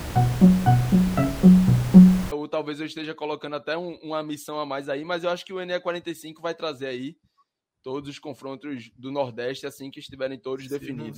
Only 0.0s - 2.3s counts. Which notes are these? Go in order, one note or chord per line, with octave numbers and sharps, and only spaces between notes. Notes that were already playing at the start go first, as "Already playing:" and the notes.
B2 F#5
F#3
B2 F#5
F#3
C#3 E5
F#3
B2
F#3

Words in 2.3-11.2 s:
Ou talvez eu esteja colocando até um, uma missão a mais aí, mas eu acho que o NE45 vai trazer aí todos os confrontos do Nordeste assim que estiverem todos se definidos.